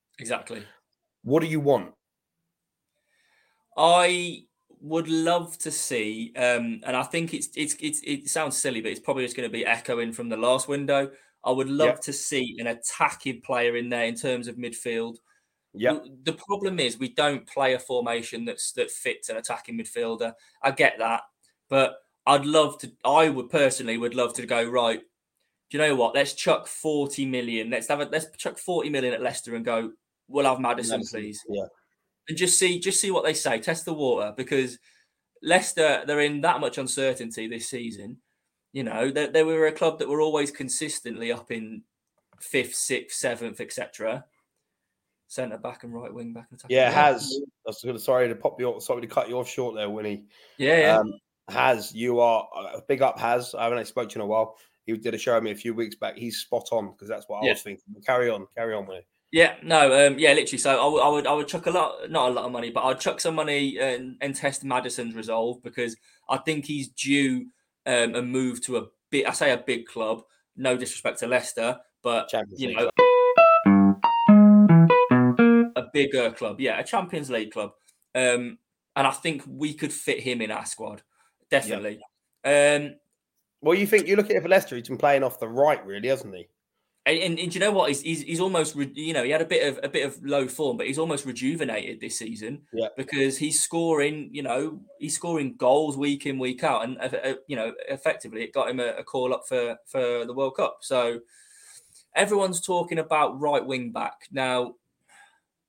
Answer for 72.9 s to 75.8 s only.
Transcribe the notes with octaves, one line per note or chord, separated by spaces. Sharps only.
B4
E5
G2
A#5
G#3
E3
B4
B2
A#3